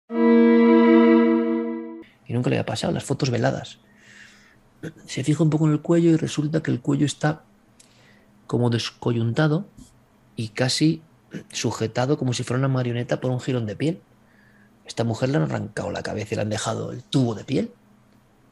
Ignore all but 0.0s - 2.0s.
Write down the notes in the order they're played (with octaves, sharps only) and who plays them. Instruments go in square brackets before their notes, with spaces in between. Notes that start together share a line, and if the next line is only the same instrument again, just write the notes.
[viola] A#3 E4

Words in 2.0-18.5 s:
Y nunca le ha pasado, las fotos veladas. Se fija un poco en el cuello y resulta que el cuello está como descoyuntado y casi sujetado como si fuera una marioneta por un jirón de piel. Esta mujer le han arrancado la cabeza y le han dejado el tubo de piel.